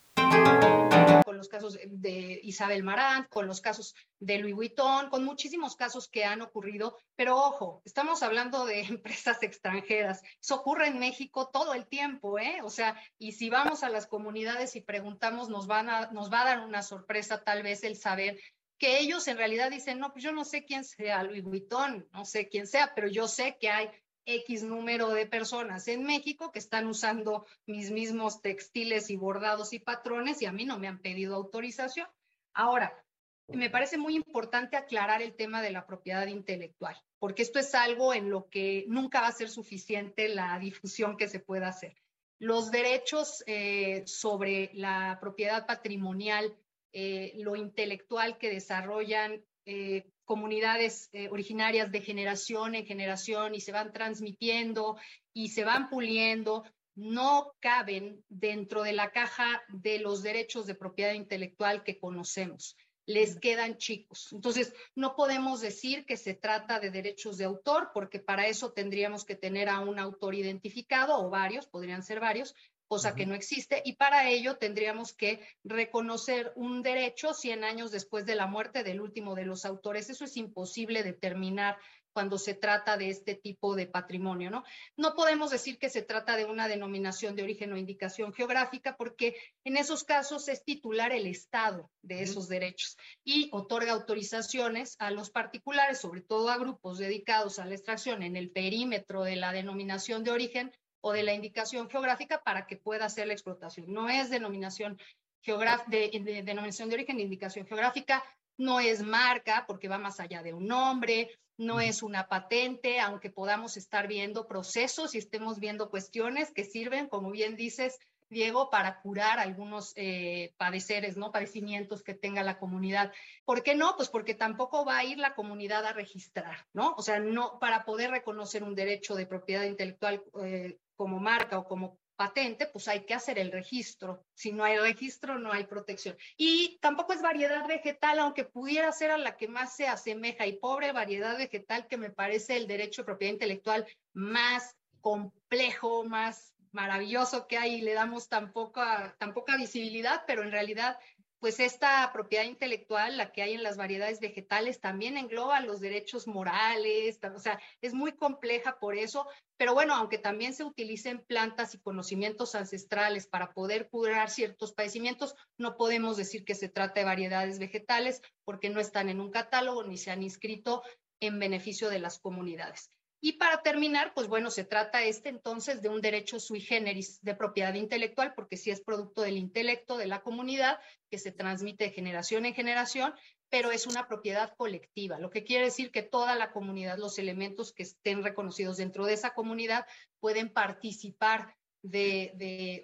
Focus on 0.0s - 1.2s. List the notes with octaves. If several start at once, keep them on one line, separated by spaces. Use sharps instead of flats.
C4 C5 G5
A3 C4 G4 G#4
B2 C#4
G#3 D#4
E3 F3 G3 B3 D4 F#4
E3 F#3 D4